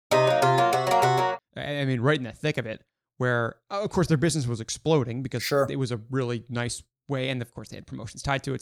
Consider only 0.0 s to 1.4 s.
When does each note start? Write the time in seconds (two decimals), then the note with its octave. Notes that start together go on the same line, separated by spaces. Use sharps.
0.11 C3 D#4
0.27 F#3 A#3
0.42 C3 F4
0.58 F#3 A#3
0.73 C3 F#4
0.87 F#3 A#3
1.02 C3 F#4
1.17 F#3 A#3